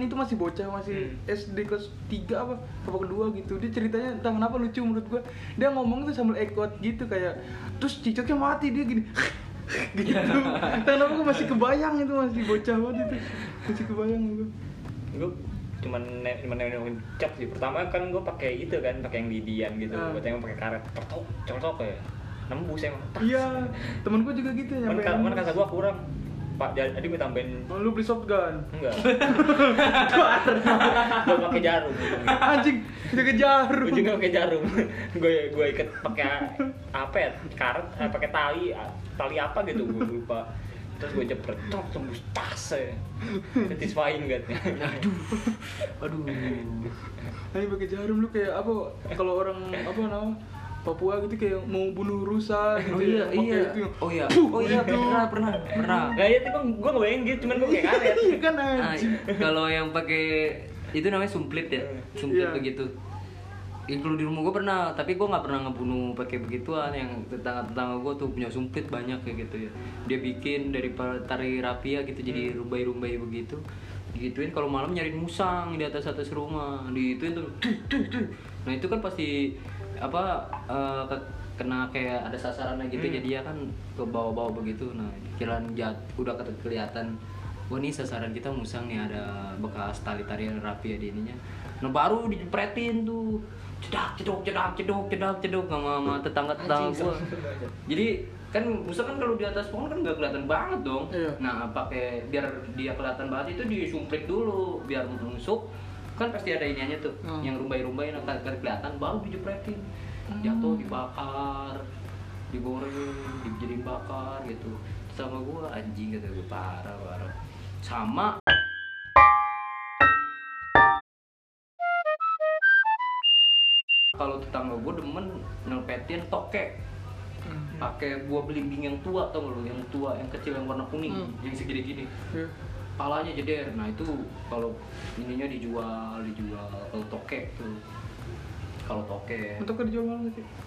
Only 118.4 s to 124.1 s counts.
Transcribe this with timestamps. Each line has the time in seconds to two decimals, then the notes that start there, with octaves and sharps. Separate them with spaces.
118.47 G6 G#6 F#7
119.16 G#5 C6 D6 A#6 B6 D7
120.00 E6 G6 A#6 E7
120.75 G5 A#5 D6 A6
121.80 F5
122.05 D#5
122.20 E6
122.40 D#5
122.62 G6
122.85 A5
122.99 B5
123.23 F7
123.89 F7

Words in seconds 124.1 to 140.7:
kalau tetangga gua demen nelpetin tokek Hmm. pakai buah belimbing yang tua tau gak lu yang tua yang kecil yang warna kuning Hmm. yang segini gini Iya. palanya jeder nah itu kalau ininya dijual dijual kalau tokek tuh kalau tokek Untuk dijual mahal sih?